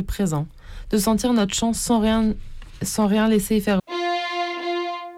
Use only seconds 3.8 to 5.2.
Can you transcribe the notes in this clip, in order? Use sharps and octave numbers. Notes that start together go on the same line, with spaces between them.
F4
F4